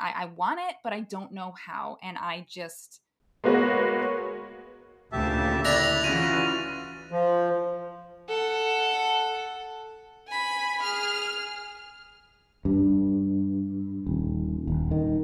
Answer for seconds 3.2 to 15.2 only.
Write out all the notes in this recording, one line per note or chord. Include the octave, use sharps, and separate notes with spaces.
G#3 A#3 B3 F#4 B4 C#5
D2 A#2 C#3 G4 E5 A5
D4 E4 C#5 B5 F#6 A6 A#6 F7
C#3 E3 F4 F#4 D#7
F3
A4 F#5
G#5 B5
G#4 F6
G2
D#1
D#1
D#3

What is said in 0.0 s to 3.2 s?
I, I want it, but I don't know how. And I just